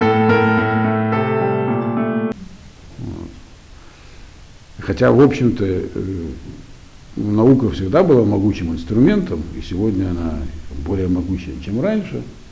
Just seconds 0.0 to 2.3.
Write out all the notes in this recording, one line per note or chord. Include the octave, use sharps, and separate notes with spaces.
A2 A4
A2 A#4
A2
A3
C3 A4
G3
A#2
A3